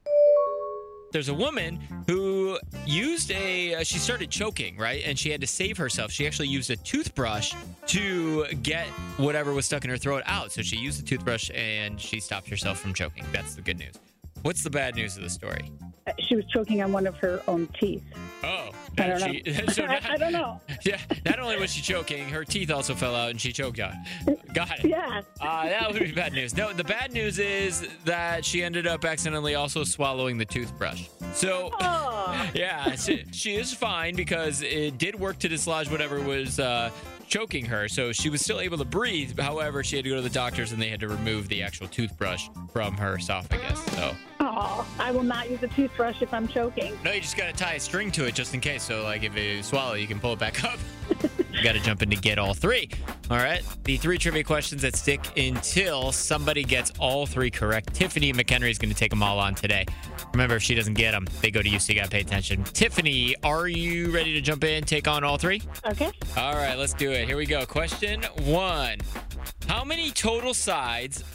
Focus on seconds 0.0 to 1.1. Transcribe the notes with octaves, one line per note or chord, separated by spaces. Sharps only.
D5
D5
B4
C#6
G#4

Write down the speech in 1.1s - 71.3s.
there's a woman who used a, uh, she started choking, right? And she had to save herself. She actually used a toothbrush to get whatever was stuck in her throat out. So she used the toothbrush and she stopped herself from choking. That's the good news. What's the bad news of the story? Uh, She was choking on one of her own teeth. Oh, I don't she, know. so I, I don't know. Yeah, not only was she choking, her teeth also fell out and she choked on. it. Got it. Yeah. Uh, that would be bad news. No, the bad news is that she ended up accidentally also swallowing the toothbrush. So, Oh. yeah, she, she is fine because it did work to dislodge whatever was uh, choking her. So she was still able to breathe. However, she had to go to the doctors and they had to remove the actual toothbrush from her esophagus. So, Oh, I will not use a toothbrush if I'm choking. no, you just got to tie a string to it just in case. So, like, if you swallow, you can pull it back up. you got to jump in to get all three. All right. The three trivia questions that stick until somebody gets all three correct. Tiffany McHenry is going to take them all on today. Remember, if she doesn't get them, they go to you, so you got to pay attention. Tiffany, are you ready to jump in, take on all three? Okay. All right, let's do it. Here we go. Question one How many total sides